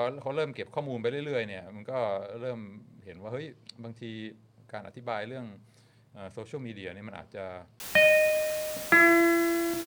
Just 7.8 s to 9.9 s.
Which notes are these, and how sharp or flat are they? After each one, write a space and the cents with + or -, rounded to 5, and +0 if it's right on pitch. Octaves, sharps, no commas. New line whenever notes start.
D#5 -15
E4 +40